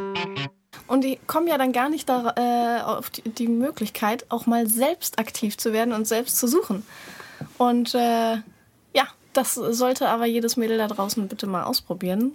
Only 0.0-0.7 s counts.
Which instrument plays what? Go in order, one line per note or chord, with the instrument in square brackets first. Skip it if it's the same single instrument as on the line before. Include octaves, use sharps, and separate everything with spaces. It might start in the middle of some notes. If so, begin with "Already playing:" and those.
Already playing: [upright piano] G3
[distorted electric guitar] F3
C#3